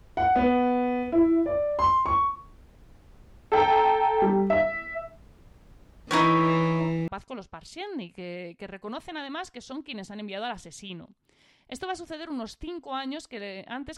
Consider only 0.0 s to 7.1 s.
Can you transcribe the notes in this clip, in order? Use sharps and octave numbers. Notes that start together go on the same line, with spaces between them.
F#5
B3
E4
D5
C6
C#6
A4 G5 A#5
G3
E5
E3 D#4 E4 C#5